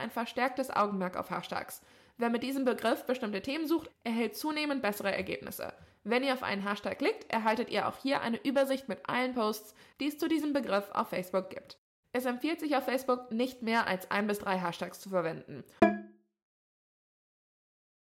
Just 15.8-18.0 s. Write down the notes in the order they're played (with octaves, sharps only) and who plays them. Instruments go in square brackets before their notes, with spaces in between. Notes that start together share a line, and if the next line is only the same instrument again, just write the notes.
[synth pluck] G#3 E4 F4 B5 G#6 D7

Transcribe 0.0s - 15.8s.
ein verstärktes Augenmerk auf Hashtags. Wer mit diesem Begriff bestimmte Themen sucht, erhält zunehmend bessere Ergebnisse. Wenn ihr auf einen Hashtag klickt, erhaltet ihr auch hier eine Übersicht mit allen Posts, die es zu diesem Begriff auf Facebook gibt. Es empfiehlt sich auf Facebook nicht mehr als ein bis drei Hashtags zu verwenden.